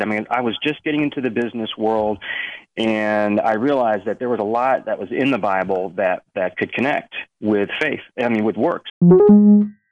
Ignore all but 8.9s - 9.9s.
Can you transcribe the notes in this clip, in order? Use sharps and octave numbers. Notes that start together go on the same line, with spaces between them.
F3
F#4
G#4
G#3